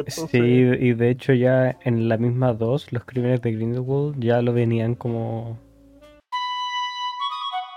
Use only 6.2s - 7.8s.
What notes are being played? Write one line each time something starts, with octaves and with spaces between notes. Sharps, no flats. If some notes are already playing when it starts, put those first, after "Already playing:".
B5
C#6
D#6
C#6
F#5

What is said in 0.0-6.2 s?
Entonces, Sí, y de hecho ya en la misma 2, los crímenes de Grindelwald ya lo venían como...